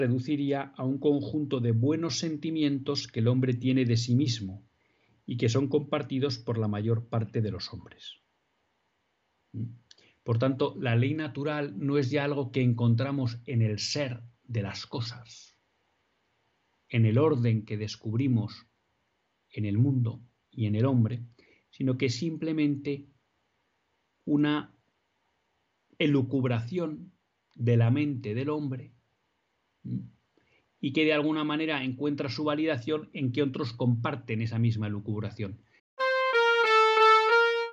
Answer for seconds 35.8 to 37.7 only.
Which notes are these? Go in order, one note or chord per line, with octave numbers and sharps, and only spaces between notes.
C5
A#4
A4
A4
A#4